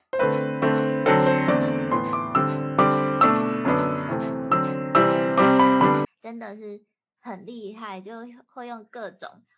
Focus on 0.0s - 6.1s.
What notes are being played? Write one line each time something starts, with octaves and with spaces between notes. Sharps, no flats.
C5
D3 A3 C4 B4
D3 A3 C4
D3 F#3 C4 A4
C5
E2 D3 A3 C4 D5
A2 E3 B3 C6
D6
D3 G3 C4 E6
D3 G3 C4 D6
B2 A3 D4 E6
F#2 D3 F#3 B3 D4
C3 E3 A3 C4
D3 F#3 C4 E6
C3 E3 G3 C4 E6
C3 G3 C4 D6
B5
D3 G3 B3 D4 B5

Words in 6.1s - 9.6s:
真的是很厉害，就会用各种。